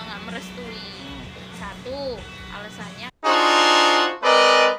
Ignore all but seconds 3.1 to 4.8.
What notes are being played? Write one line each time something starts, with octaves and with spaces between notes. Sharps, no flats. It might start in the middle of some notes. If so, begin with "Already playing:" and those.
D4 D#4 F4 F#4 G#4 C5
G#3 C4 A#4 B4 D5 D#5